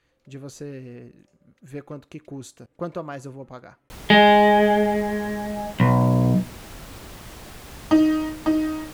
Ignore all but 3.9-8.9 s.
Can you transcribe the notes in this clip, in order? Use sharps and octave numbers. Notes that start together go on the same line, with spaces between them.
G#3
B1
D#4
D#4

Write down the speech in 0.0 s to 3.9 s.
de você ver quanto que custa, quanto a mais eu vou pagar.